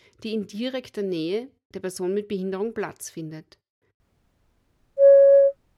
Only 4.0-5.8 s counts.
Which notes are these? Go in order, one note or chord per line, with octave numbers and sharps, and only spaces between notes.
C#5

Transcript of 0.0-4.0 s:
die in direkter Nähe der Person mit Behinderung Platz findet.